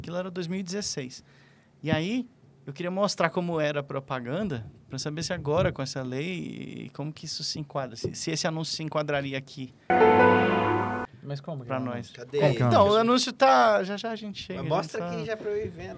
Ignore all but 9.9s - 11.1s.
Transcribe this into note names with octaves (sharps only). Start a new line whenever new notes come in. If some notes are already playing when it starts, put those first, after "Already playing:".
Already playing: G#2 F#3 B3 F4 F#5
A4
B4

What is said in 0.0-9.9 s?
Aquilo era 2016. E aí, eu queria mostrar como era a propaganda, para saber se agora, com essa lei, como que isso se enquadra. Se, se esse anúncio se enquadraria aqui